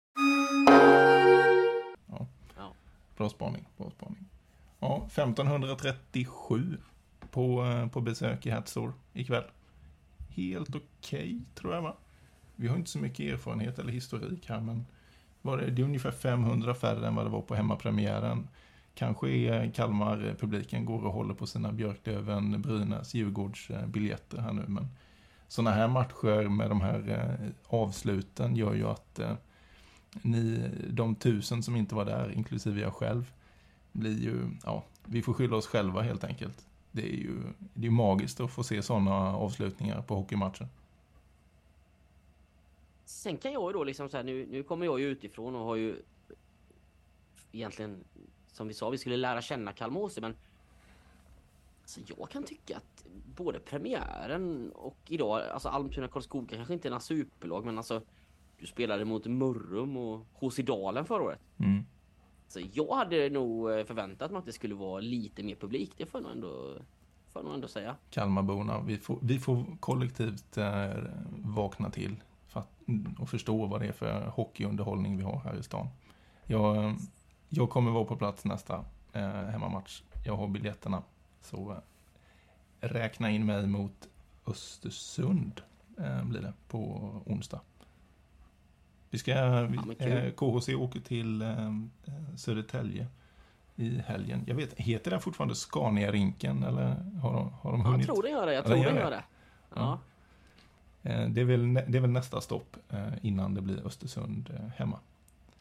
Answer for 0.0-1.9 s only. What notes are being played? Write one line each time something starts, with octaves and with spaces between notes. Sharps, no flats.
C#4 D#6
C#3 F#4 A#4 G5